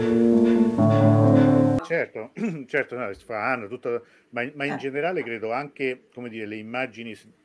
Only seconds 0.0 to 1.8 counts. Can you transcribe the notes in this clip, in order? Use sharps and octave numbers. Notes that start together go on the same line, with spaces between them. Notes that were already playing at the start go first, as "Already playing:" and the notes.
Already playing: A#2 A4
A4
A3
A3
A2 D3
A2
C4
C4